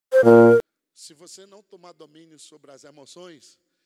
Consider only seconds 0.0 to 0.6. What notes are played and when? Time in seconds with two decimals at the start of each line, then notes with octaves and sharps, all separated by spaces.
0.13 C5
0.24 A#2 A#4